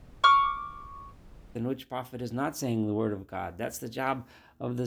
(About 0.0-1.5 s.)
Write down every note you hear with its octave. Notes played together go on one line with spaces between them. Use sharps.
C#6 D6 F6